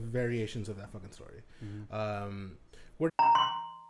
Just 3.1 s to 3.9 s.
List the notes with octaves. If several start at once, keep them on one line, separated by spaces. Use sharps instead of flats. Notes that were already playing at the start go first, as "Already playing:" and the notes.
A#5
C6